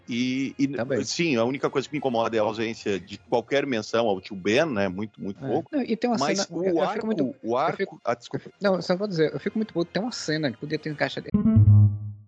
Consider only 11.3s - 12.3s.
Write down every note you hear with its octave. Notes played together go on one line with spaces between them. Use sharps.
G#3
A3
G#2
G#2